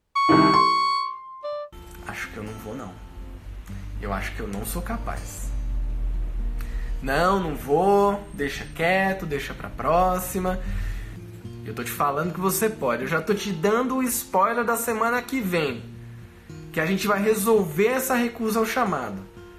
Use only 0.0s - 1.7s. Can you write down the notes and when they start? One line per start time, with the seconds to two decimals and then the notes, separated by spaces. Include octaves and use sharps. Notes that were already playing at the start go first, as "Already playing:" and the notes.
0.16 C#6
0.29 C2 C3 D#3
0.54 C6
1.44 D5